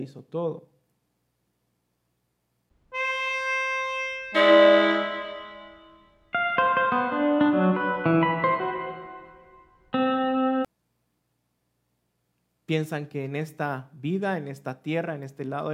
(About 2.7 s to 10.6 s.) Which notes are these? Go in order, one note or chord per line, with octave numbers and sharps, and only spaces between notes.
C5
G#3 E4 D5
F5
C5
C5
B3
D4
D4
F#3
B4
E3
B5
C5
F#4
C4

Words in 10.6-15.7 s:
piensan que en esta vida, en esta tierra, en este lado de